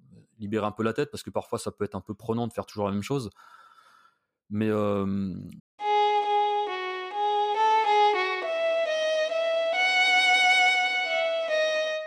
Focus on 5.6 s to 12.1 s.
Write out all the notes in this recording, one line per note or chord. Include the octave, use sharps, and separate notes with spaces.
G#4
G#4
F#4
G#4
A4
G#4
F#4
E5
D#5
E5
F#5
E5
D#5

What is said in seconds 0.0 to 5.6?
libérer un peu la tête, parce que parfois ça peut être un peu prenant de faire toujours la même chose. Mais euh,